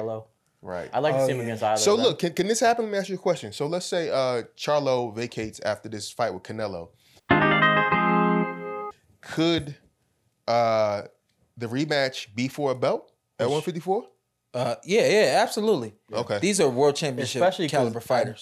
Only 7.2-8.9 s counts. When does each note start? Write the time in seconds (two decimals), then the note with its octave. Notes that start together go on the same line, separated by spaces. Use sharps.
7.31 D#3 G#3 C4 D4 F4
7.41 D#4 G4
7.51 D5 F5
7.62 C5 D#5
7.76 G#4 C5
7.92 F3 G#3 C4 G#4 C5